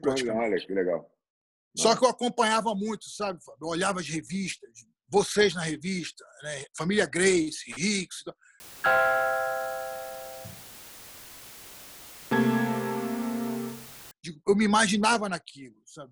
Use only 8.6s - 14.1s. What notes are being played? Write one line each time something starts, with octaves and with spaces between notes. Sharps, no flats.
C5 E5 G5 E6 F6 G#6
C3 A3 A#3 A5 G#6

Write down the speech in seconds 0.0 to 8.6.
Cinco anos, olha que legal. Só que eu acompanhava muito, sabe? Eu olhava as revistas, vocês na revista, né? família Grace, Hicks,